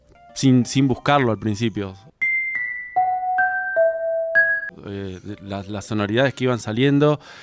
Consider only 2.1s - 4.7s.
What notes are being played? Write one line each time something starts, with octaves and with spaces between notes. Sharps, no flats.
C7
B6
F#5
G6
E5
G#6